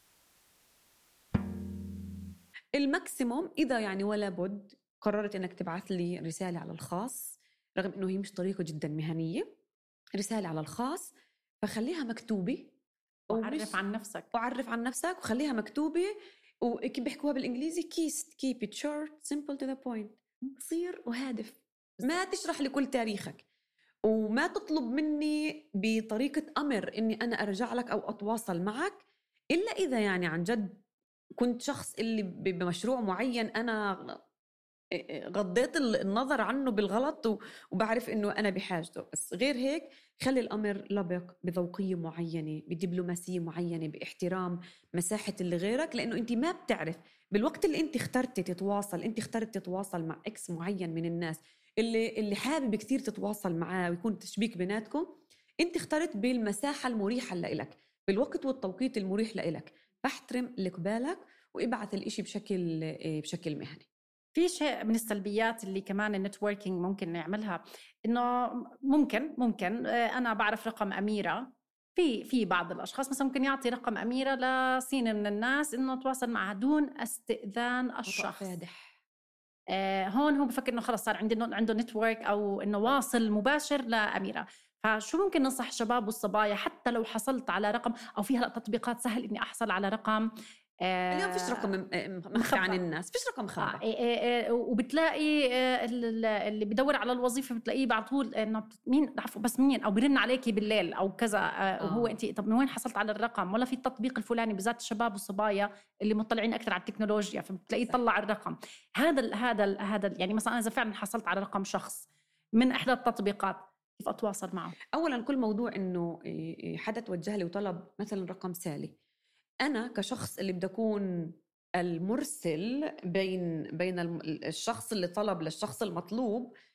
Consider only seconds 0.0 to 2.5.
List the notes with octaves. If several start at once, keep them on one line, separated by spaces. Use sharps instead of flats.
F2 G3 A#3